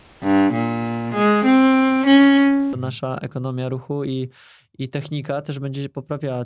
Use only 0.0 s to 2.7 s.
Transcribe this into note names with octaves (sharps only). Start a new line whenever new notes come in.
G2
A#2
G#3
C4
C#4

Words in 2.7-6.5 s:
Mhm. nasza ekonomia ruchu i, i technika też będzie się poprawiała.